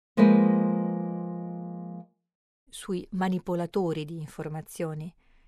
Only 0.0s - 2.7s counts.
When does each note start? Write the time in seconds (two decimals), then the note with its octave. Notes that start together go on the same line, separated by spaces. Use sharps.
0.17 F3 G#3 A#3 B4 C5 D#5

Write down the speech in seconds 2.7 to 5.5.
sui manipolatori di informazioni.